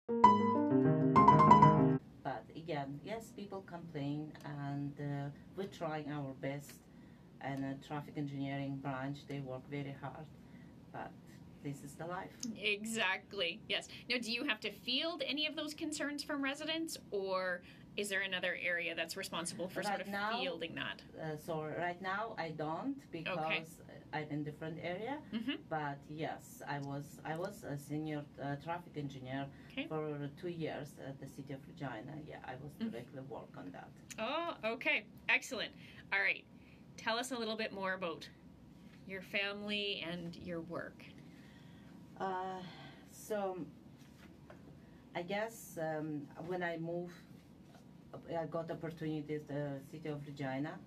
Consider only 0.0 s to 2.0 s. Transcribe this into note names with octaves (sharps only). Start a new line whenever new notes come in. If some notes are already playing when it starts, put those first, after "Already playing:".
A#3
G#2 B5
A#3
D4
C3
D#3
C3
C#2 C6
B5
D#3
C6
C#2 B5
D#3 B5
C3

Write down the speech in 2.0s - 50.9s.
But again, yes, people complain, and uh, we're trying our best. And a traffic engineering branch, they work very hard, but this is the life. Exactly. Yes. Now, do you have to field any of those concerns from residents, or is there another area that's responsible for sort Right of now- fielding that? Uh, so right now I don't because I'm in different area. Mm-hmm. But yes, I was I was a senior uh, traffic engineer Okay. for two years at the city of Regina. Yeah, I was Mm. directly work on that. Oh, okay. Excellent. All right. Tell us a little bit more about your family and your work. Uh, so I guess um, when I moved, I got opportunities the city of Regina.